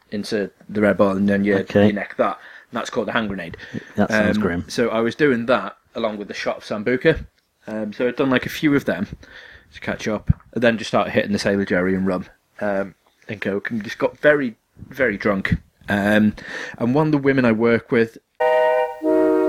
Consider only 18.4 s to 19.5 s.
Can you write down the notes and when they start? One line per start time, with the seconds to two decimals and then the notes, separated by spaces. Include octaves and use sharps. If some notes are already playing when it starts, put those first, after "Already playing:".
Already playing: B4 D#5 G5 A#5
19.02 D#4 F#4 A#4 D#5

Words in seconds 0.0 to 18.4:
into the Red Bull, and then you, Okay. you neck that. And that's called a hand grenade. that sounds Um, grim. So I was doing that along with the shot of Sambuca. Um, so I'd done like a few of them to catch up, and then just started hitting the Sailor Jerry and rum um, and coke, and just got very, very drunk. Um, and one of the women I work with